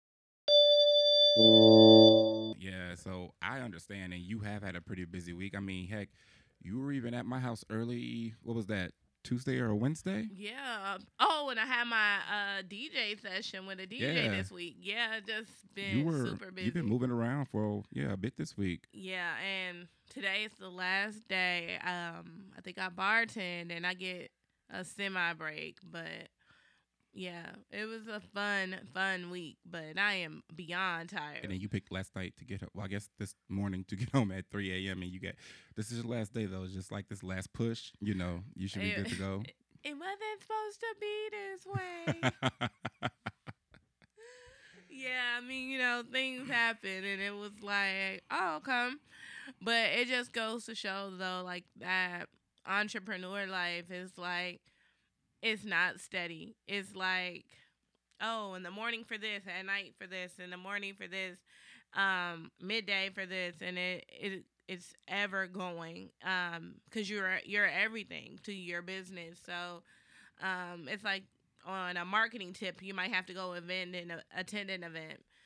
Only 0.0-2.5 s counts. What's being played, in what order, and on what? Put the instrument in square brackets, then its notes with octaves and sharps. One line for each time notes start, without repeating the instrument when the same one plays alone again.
[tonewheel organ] D5
[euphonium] A2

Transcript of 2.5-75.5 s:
Yeah, so I understand, and you have had a pretty busy week. I mean, heck, you were even at my house early. What was that? Tuesday or Wednesday? Yeah. Oh, and I had my uh, DJ session with a DJ Yeah. this week. Yeah, just been you were super busy. you've been moving around for yeah a bit this week. Yeah, and today is the last day. Um, I think I bartend and I get a semi break, but yeah, it was a fun, fun week. But I am beyond tired. And then you picked last night to get well, I guess this morning to get home at 3 a.m. and you get this is your last day though. It's just like this last push. You know, you should be Eh, good to go. it wasn't supposed to be this way. yeah, I mean, you know, things happen, and it was like, oh, come. But it just goes to show, though, like that entrepreneur life is like, it's not steady. It's like, oh, in the morning for this, at night for this, in the morning for this, um, midday for this, and it it it's ever going, um, because you're you're everything to your business. So, um, it's like on a marketing tip, you might have to go event and uh, attend an event,